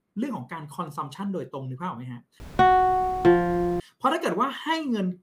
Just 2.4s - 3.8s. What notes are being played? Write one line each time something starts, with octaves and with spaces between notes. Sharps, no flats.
F#4
F3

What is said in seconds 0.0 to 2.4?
เรื่องของการ consumption โดยตรงนึกภาพออกไหมฮะ